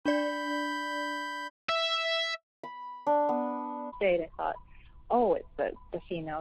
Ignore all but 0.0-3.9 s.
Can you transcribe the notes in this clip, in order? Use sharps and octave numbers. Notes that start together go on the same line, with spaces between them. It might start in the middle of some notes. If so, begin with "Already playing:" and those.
D4 D5 B5 G6
E5
B5
D4
B3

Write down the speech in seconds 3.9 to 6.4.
state, I thought, oh, it's the, the female